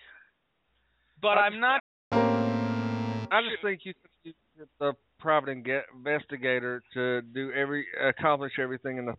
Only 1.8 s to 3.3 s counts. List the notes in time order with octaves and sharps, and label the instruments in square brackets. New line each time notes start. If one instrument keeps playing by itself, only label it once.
[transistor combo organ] A2 [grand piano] A#3 C4 [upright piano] C#4 G4 A#4